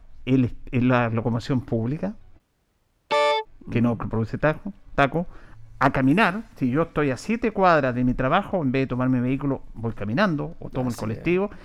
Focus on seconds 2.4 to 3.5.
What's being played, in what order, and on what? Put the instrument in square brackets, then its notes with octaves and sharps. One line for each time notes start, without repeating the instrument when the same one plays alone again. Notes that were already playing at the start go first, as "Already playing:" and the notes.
[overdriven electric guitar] A4 [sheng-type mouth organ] D5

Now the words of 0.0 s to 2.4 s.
el, el- la locomoción pública,